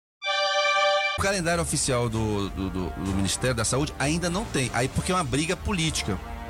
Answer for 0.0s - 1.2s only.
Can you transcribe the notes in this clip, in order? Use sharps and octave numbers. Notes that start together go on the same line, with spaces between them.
D5 G5 D6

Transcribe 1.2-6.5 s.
calendário oficial do, do, do- do Ministério da Saúde ainda não tem. Aí porque é uma briga política.